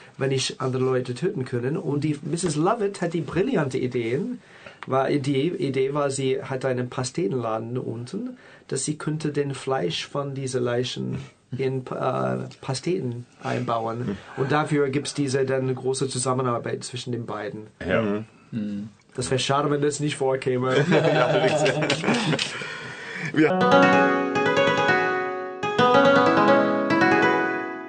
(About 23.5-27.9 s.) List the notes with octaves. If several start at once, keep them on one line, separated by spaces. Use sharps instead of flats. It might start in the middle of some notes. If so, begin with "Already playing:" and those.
Already playing: F#3
B3
C#4
F#4
G#4
G#4
B4
C#5
B4
G#4
F#4
G#4
B3
C#4
C#4
B3
E4
G#3
C#4
E4
F#4
G#4
B4